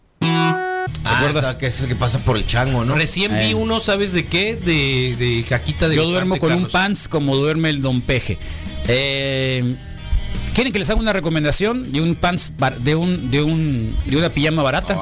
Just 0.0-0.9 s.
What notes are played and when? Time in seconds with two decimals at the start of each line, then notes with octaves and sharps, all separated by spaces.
0.22 E3 F#4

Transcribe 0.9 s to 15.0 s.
¿Te Ah, acuerdas? que es el que pasa por el chango, ¿no? Recién Eh. vi uno, ¿sabes de qué? De, de caquita de Yo duermo con un pants como duerme el don Peje. Eh, ¿Quieren que les haga una recomendación de un pants bar- de un de un de una pijama barata?